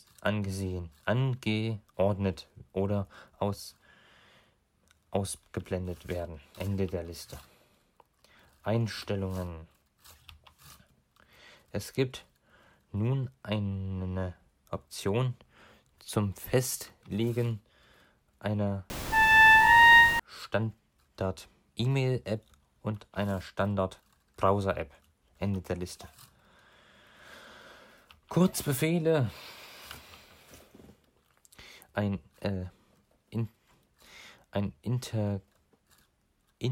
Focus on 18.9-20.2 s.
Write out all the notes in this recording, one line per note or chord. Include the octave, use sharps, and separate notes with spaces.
A5
A#5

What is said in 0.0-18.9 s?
angesehen, angeordnet oder aus ausgeblendet werden. Ende der Liste. Einstellungen. Es gibt nun eine Option zum Festlegen einer